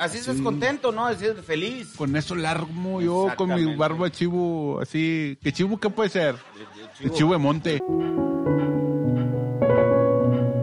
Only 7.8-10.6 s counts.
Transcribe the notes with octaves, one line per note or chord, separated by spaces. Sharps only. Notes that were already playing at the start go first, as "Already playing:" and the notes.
Already playing: F#4
E3
C#4
D3 B4
C#4
B2
B3
A#2 C#5
B4
C#5
C#4
B2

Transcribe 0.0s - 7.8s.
Así estás contento, ¿no? Así es feliz. Con eso largo yo, con mi barba de chivo, así. ¿Qué chivo qué puede ser? De chivo de monte.